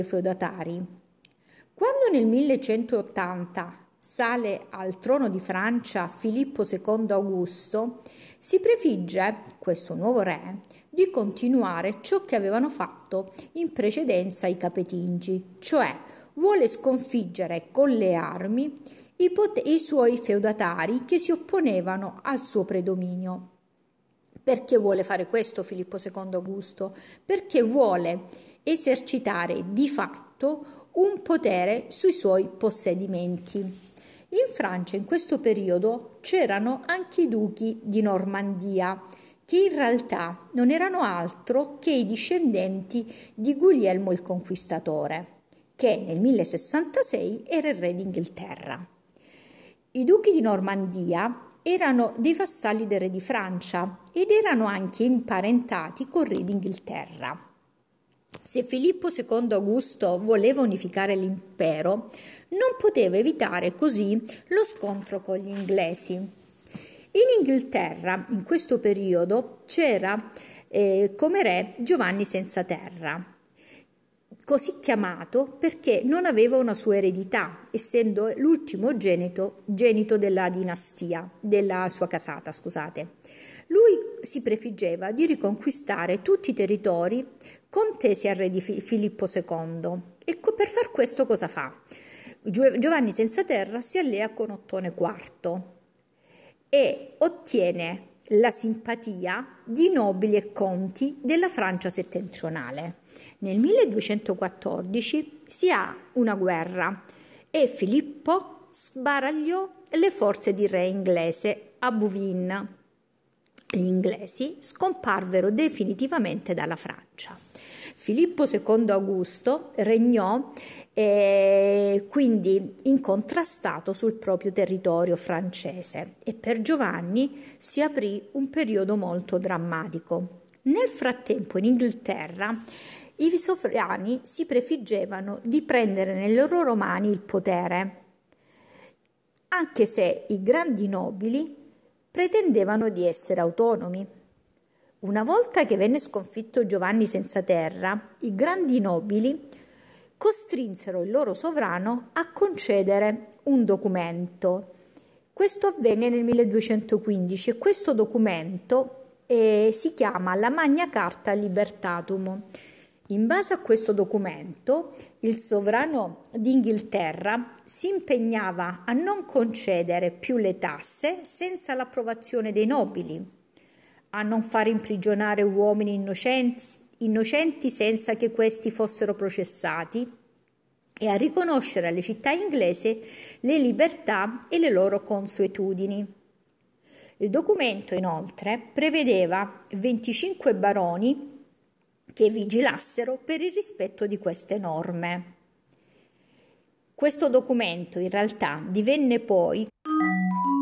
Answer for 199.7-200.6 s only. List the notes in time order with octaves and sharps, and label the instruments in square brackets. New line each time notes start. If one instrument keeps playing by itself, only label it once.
[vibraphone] D#4
F#3
B5
C#4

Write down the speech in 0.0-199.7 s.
feudatari. Quando nel 1180 sale al trono di Francia Filippo II Augusto, si prefigge, questo nuovo re, di continuare ciò che avevano fatto in precedenza i Capetingi, cioè vuole sconfiggere con le armi i, pot- i suoi feudatari che si opponevano al suo predominio. Perché vuole fare questo Filippo II Augusto? Perché vuole esercitare di fatto un potere sui suoi possedimenti. In Francia in questo periodo c'erano anche i duchi di Normandia, che in realtà non erano altro che i discendenti di Guglielmo il Conquistatore, che nel 1066 era il re d'Inghilterra. I duchi di Normandia erano dei vassalli del re di Francia ed erano anche imparentati col re d'Inghilterra. Se Filippo II Augusto voleva unificare l'impero, non poteva evitare così lo scontro con gli inglesi. In Inghilterra, in questo periodo, c'era eh, come re Giovanni senza terra, così chiamato perché non aveva una sua eredità, essendo l'ultimo genito, genito della dinastia, della sua casata, scusate. Lui si prefiggeva di riconquistare tutti i territori contesi al re di Filippo II e per far questo cosa fa? Giovanni senza terra si allea con Ottone IV e ottiene la simpatia di nobili e conti della Francia settentrionale. Nel 1214 si ha una guerra e Filippo sbaragliò le forze di re inglese a Bouvines gli inglesi scomparvero definitivamente dalla Francia. Filippo II Augusto regnò eh, quindi incontrastato sul proprio territorio francese e per Giovanni si aprì un periodo molto drammatico. Nel frattempo in Inghilterra i sovrani si prefiggevano di prendere nelle loro mani il potere, anche se i grandi nobili pretendevano di essere autonomi. Una volta che venne sconfitto Giovanni senza terra, i grandi nobili costrinsero il loro sovrano a concedere un documento. Questo avvenne nel 1215 e questo documento eh, si chiama la Magna Carta Libertatum in base a questo documento, il sovrano d'Inghilterra si impegnava a non concedere più le tasse senza l'approvazione dei nobili, a non fare imprigionare uomini innocenti, innocenti senza che questi fossero processati e a riconoscere alle città inglesi le libertà e le loro consuetudini. Il documento inoltre prevedeva 25 baroni che vigilassero per il rispetto di queste norme. Questo documento in realtà divenne poi